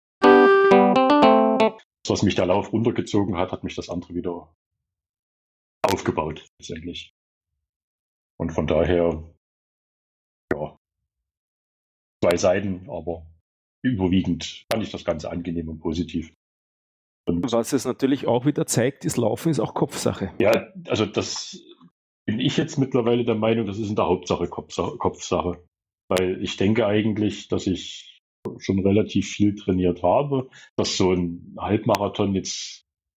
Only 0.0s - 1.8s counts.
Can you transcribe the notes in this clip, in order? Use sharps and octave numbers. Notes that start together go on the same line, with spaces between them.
B3 D4 G4
G3 B3
C4
D4
A3 C4
A3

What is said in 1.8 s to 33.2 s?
was mich der Lauf runtergezogen hat, hat mich das andere wieder aufgebaut letztendlich. Und von daher, ja, zwei Seiten, aber überwiegend fand ich das Ganze angenehm und positiv. Und was es natürlich auch wieder zeigt, ist Laufen ist auch Kopfsache. Ja, also das bin ich jetzt mittlerweile der Meinung, das ist in der Hauptsache Kopfsache. Weil ich denke eigentlich, dass ich schon relativ viel trainiert habe, dass so ein Halbmarathon jetzt